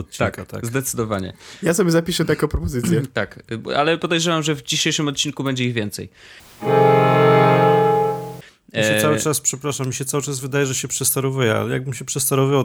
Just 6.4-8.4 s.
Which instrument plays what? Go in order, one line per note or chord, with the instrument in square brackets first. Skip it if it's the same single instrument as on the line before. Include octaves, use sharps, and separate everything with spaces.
[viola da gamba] C3 D#3 F3 [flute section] G#4 A4 G#5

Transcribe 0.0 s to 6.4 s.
odcinka, Tak, tak. zdecydowanie. Ja sobie zapiszę taką propozycję. Tak, ale podejrzewam, że w dzisiejszym odcinku będzie ich więcej.